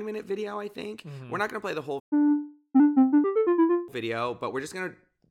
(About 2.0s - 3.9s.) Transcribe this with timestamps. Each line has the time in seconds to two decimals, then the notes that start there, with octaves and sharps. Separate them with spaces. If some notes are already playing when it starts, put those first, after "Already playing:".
2.12 D4
2.74 C4
2.80 D4
2.96 C4
3.13 D4
3.24 G4
3.36 A4
3.47 F4
3.58 E4
3.69 F4